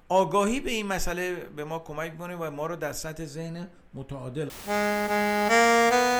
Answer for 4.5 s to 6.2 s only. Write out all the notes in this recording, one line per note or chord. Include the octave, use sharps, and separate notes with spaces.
G#3
G#3
A#3
B3